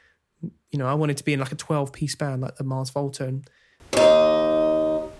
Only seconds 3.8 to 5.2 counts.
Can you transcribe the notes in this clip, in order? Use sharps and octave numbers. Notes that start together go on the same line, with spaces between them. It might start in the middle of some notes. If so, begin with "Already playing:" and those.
D#2 D#4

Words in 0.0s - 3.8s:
you know, I wanted to be in like a 12 piece band like the Mars Volta and